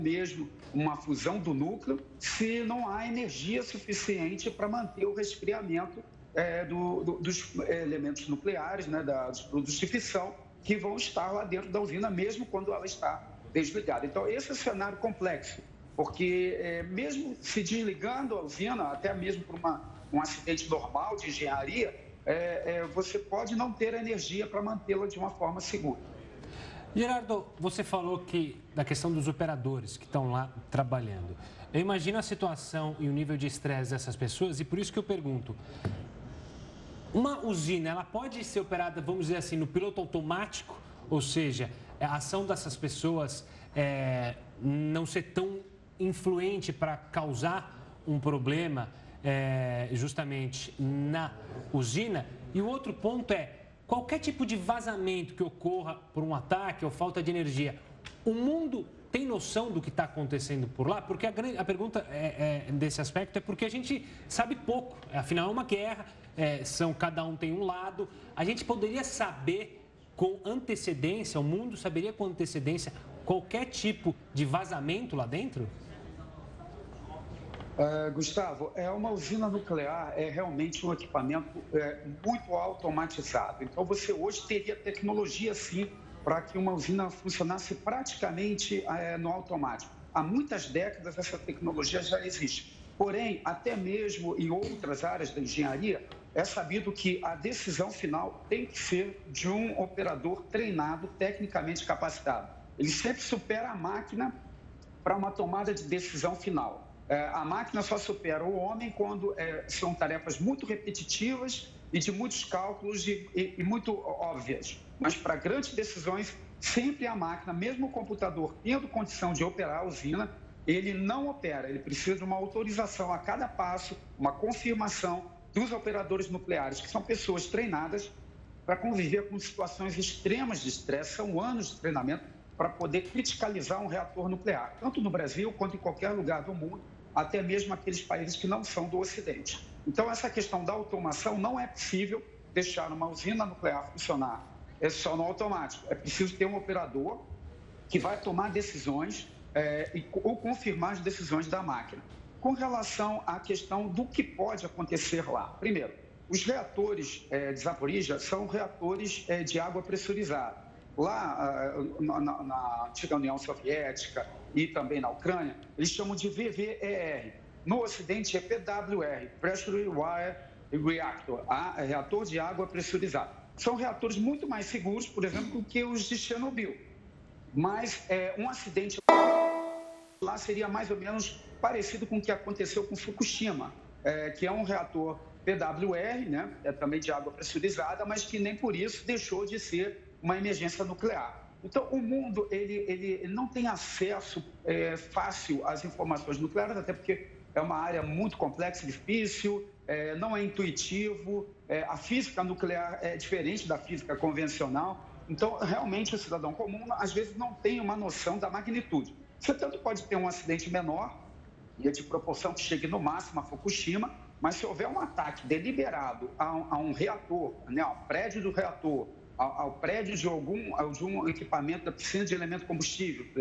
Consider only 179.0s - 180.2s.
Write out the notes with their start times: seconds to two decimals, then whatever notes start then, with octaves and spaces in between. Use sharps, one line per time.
179.09 E4